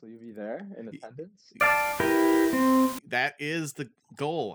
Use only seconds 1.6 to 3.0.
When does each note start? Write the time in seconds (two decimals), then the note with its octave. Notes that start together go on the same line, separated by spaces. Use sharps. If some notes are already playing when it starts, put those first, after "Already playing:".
1.61 D5 F5 A5
2.00 E4 G4 A#4 B4
2.53 C4